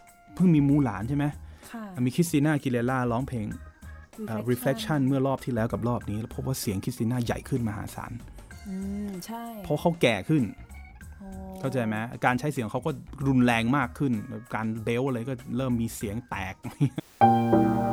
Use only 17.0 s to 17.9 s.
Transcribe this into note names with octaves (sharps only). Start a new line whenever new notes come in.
A#2 G5
C2